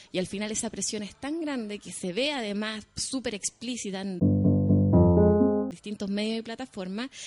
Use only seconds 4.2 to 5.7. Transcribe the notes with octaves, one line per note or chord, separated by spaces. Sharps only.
G1
G1
G1
F2
G#3
C4